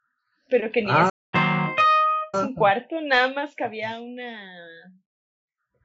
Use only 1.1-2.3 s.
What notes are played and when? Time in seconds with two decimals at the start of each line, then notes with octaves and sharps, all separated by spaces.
1.34 D#3 F#3 A#3 C5
1.78 D#5